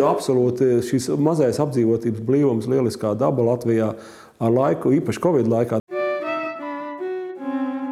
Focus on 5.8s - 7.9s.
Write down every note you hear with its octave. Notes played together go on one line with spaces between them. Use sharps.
F#4 D5
D#4 E5
D4 B5
F#4
C4 C#4